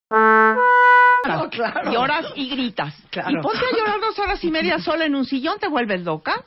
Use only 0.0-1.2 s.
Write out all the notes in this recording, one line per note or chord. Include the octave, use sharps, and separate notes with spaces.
A3
B4